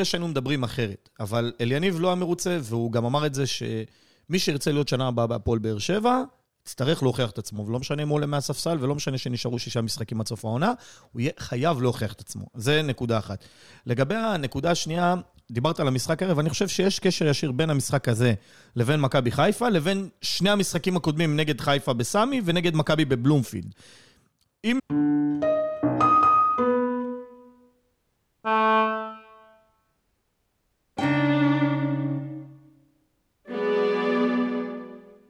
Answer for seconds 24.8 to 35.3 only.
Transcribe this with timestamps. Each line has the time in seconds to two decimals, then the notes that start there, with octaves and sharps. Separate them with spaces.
24.90 D3
25.42 D#5
25.83 B1
26.01 D#6
26.23 D#6
26.58 B3
28.46 A3
30.98 C#3 D4 D#4 G5
33.49 F#3 G#3 B3 G#4 D5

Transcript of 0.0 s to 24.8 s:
שהיינו מדברים אחרת. אבל אליניב לא היה מרוצה, והוא גם אמר את זה שמי שירצה להיות שנה הבאה בהפועל באר שבע, יצטרך להוכיח את עצמו, ולא משנה אם הוא עולה מהספסל, ולא משנה שנשארו שישה משחקים עד סוף העונה, הוא יהיה חייב להוכיח את עצמו. זה נקודה אחת. לגבי הנקודה השנייה, דיברת על המשחק הערב, אני חושב שיש קשר ישיר בין המשחק הזה לבין מכבי חיפה, לבין שני המשחקים הקודמים נגד חיפה בסמי ונגד מכבי בבלומפילד. אם